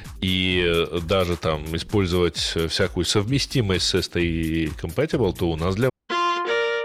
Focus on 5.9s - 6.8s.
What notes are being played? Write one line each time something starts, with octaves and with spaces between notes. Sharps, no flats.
F4 C6
A#4 D5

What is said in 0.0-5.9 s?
И э, даже там использовать всякую совместимость с STI Compatible, то у нас для